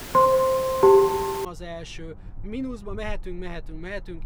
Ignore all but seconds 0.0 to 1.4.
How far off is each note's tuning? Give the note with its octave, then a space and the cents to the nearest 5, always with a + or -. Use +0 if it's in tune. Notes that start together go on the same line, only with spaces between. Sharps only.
C5 +0 C6 +0
G4 +0 A5 +20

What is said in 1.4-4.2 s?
az első, mínuszba mehetünk, mehetünk, mehetünk